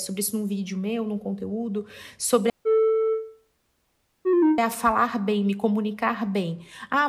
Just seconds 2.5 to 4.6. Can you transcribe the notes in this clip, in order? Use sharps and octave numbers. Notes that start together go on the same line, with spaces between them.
A4
F#4
F4
D#4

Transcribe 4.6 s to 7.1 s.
a falar bem, me comunicar bem. Ah,